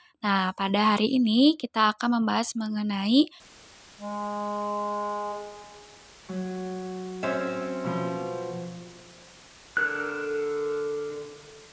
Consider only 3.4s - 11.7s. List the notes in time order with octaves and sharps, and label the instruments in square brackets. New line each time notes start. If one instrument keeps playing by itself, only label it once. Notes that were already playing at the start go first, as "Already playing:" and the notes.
[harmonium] G#3
[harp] F#3
[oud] C4 C#4 E5
[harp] B2 F3 C5
[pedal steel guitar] D3 A4 A#4 F#6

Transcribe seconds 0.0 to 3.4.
Nah, pada hari ini kita akan membahas mengenai